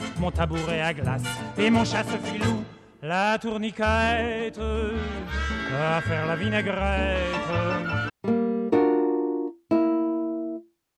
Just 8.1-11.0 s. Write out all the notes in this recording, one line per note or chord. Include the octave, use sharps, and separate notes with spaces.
G3 A#3
D4 F4 F#4 A#4
A#3 E4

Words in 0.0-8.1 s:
mon tabouret à glace et mon chasse-filou, la tourniquette, à faire la vinaigrette,